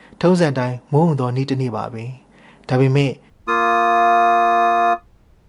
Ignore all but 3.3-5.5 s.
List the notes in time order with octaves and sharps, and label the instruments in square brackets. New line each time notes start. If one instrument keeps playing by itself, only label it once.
[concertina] A#3 F4 D#6